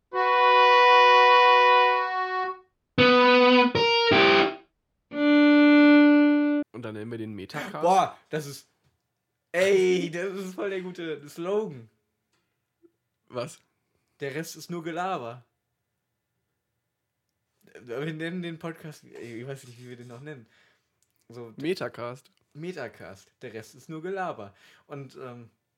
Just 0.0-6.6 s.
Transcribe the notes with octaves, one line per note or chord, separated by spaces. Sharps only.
F#4 B4
B3
A#4
E4 G4
D4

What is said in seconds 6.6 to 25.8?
Und dann nennen wir den Metacast. Boah, das ist. Ey, das ist voll der gute Slogan. Was? Der Rest ist nur Gelaber. wir nennen den Podcast, ich weiß nicht, wie wir den noch nennen. So, Metacast. Metacast. Der Rest ist nur Gelaber. Und ähm,